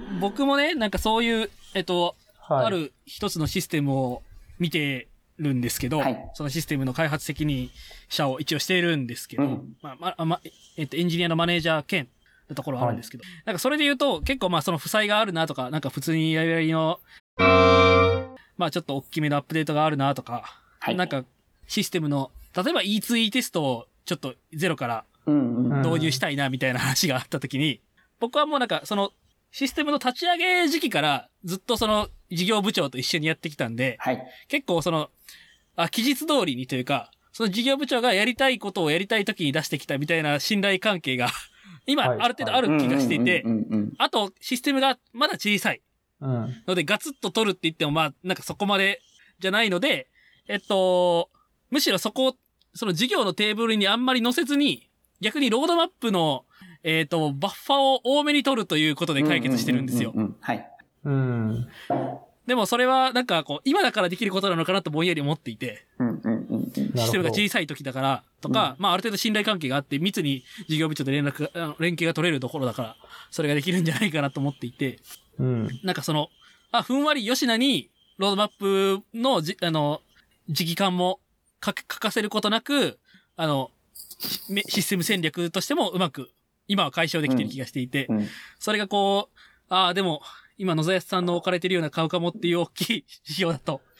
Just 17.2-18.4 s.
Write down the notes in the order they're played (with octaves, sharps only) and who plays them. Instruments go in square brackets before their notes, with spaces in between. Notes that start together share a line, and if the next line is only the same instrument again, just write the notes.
[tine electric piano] F#2 E5 E6 [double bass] C4 [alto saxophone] A#4 [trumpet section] C5 D6